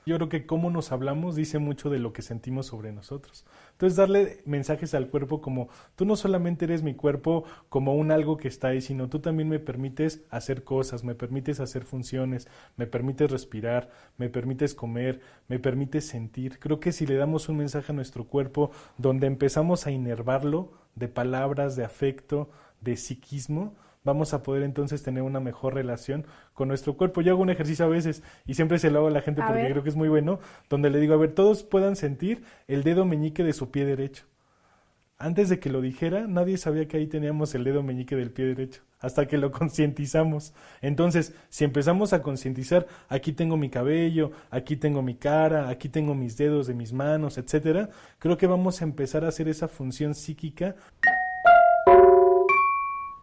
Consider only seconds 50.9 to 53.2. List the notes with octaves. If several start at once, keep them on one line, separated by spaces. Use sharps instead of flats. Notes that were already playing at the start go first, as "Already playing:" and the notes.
F#5 A#6
E5 F5 F6
F#4 G4 C#5 F5 B5
C#6 D7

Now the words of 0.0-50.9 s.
Yo creo que cómo nos hablamos dice mucho de lo que sentimos sobre nosotros. Entonces darle mensajes al cuerpo como tú no solamente eres mi cuerpo como un algo que está ahí, sino tú también me permites hacer cosas, me permites hacer funciones, me permites respirar, me permites comer, me permites sentir. Creo que si le damos un mensaje a nuestro cuerpo donde empezamos a inervarlo de palabras, de afecto, de psiquismo, vamos a poder entonces tener una mejor relación con nuestro cuerpo. Yo hago un ejercicio a veces y siempre se lo hago a la gente porque creo que es muy bueno, donde le digo, a ver, todos puedan sentir el dedo meñique de su pie derecho. Antes de que lo dijera, nadie sabía que ahí teníamos el dedo meñique del pie derecho, hasta que lo concientizamos. Entonces, si empezamos a concientizar, aquí tengo mi cabello, aquí tengo mi cara, aquí tengo mis dedos de mis manos, etcétera, creo que vamos a empezar a hacer esa función psíquica